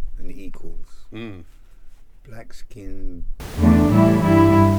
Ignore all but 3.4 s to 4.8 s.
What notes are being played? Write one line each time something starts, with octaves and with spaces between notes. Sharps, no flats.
E2 D3 A3 D4
A2 E3 G3 E4
G2 G3 E4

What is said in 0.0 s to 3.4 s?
and the Equals. Mm. Black Skin,